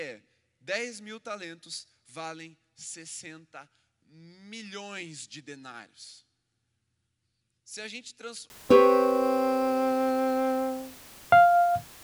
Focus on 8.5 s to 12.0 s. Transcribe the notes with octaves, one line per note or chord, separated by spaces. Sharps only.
C4 G4 B4 C#5
F5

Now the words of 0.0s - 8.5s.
é 10 mil talentos valem 60 milhões de denários. Se a gente trans,